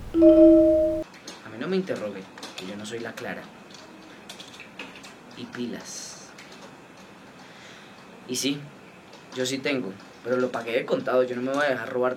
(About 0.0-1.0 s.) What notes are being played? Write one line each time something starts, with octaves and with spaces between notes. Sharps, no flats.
E4
D#5
E4
D#5